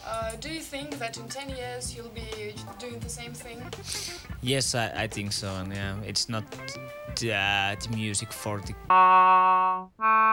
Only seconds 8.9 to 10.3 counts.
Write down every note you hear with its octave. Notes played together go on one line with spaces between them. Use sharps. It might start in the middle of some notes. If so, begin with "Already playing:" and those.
Already playing: F#3
A3